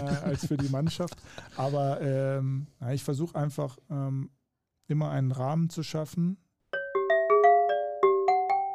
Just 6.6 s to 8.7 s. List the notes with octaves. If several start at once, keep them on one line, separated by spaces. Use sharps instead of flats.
C#5
G4
E5
G#4
F5
D5
G4
F#5
G5